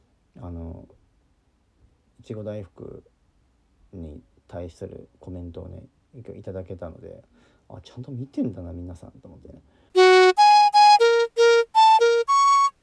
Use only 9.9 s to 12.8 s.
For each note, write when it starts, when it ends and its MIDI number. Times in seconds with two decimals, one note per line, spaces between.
9.95 10.30 66
10.37 10.68 80
10.73 10.95 80
11.00 11.23 70
11.37 11.60 70
11.75 11.99 81
12.00 12.21 70
12.28 12.66 85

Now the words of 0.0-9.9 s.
あのいちご大福に対するコメントをねいただけたのであちゃんと見てんだな皆さんと思ってね